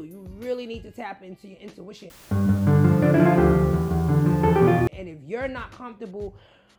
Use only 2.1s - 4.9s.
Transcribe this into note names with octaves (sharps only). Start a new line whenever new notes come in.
G2
G2
D3
F3
D3 D4
E4
F3
F4
D2 G4
D2
E2
E2
D3
F3
E2 A4
G4
B2
F4